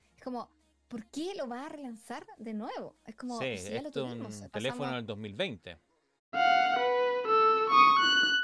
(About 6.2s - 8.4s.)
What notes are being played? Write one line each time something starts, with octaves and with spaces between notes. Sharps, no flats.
F5 F#5
B4
A4 E6
C#6 D#6
F#6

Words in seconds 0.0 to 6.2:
Es como, ¿por qué lo va a relanzar de nuevo? Es como, sí, si ya lo esto es tuvimos. un teléfono del 2020.